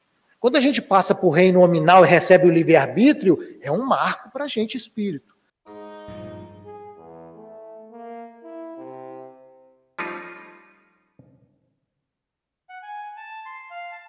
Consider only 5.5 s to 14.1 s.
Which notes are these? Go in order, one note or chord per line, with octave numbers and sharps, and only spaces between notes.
G#2 D#4
G2 A#2 F3
G#4
E2
A3
A#3
E4
C3
F3 G3 A3 C#4 D#4 F4
F#5
G#5
A5
C6
F5
A5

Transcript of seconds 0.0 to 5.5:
Quando a gente passa por reino nominal e recebe o livre-arbítrio, é um marco para a gente espírito.